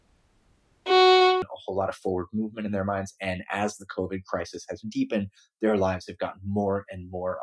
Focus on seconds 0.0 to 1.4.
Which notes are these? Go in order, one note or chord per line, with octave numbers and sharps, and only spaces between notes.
F#4